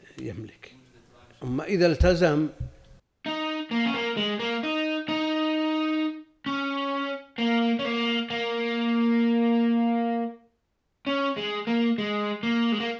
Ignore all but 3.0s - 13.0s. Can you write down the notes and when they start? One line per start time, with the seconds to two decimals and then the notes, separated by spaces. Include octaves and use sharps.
3.26 D#4
3.71 A#3
3.85 C#4
3.94 A#3
4.17 G#3
4.40 A#3
4.64 D#4
5.09 D#4
6.46 C#4
7.38 A#3
7.79 C#4
7.85 A#3
8.30 A#3
11.07 C#4
11.37 G#3
11.67 A#3
11.98 G#3
12.43 A#3
12.72 G#3
12.80 A#3